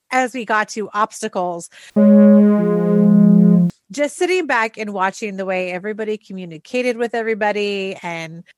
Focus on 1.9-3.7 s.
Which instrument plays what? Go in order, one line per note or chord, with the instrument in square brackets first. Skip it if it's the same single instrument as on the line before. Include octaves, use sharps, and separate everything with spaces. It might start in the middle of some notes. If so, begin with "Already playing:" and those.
[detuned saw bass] G#3 [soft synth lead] C#5
[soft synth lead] F3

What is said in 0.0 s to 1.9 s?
as we got to obstacles,